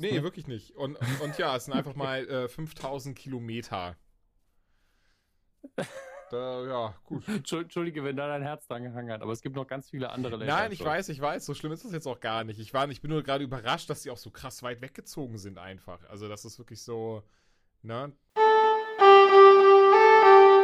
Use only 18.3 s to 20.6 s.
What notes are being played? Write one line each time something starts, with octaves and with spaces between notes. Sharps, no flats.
A4
G4
G4
G4
A4
G4